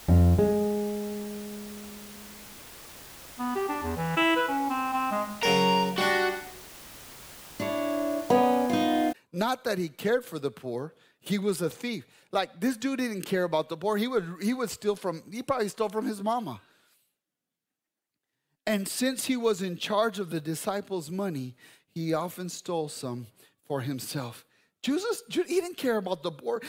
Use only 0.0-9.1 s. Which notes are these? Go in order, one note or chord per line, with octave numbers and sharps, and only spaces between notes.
F2
G#3
B3
G4
D4
E2
E3
E4
B4
C#4
C4
C4
G#3
C#3 F#3 A#4 A#5
G3 D4 F#4
D4 E4 C#5
B3 C#4 D5
D#4 F4